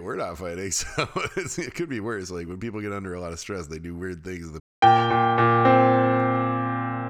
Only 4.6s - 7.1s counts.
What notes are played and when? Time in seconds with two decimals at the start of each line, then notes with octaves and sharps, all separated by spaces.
4.82 A#2 G5
5.10 A#2
5.38 A#2
5.65 C4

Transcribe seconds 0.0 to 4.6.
We're not fighting, so it could be worse. Like when people get under a lot of stress, they do weird things to the